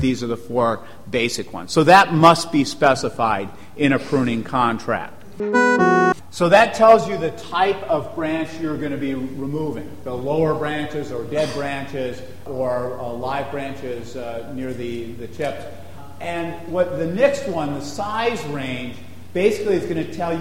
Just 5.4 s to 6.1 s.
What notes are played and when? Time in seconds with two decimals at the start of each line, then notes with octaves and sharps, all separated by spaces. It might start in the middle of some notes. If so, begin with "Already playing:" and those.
Already playing: G#3
5.53 B3 B4
5.78 F3 F#4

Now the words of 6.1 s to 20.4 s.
So that tells you the type of branch you're going to be removing the lower branches, or dead branches, or uh, live branches uh, near the, the tips. And what the next one, the size range, basically it's going to tell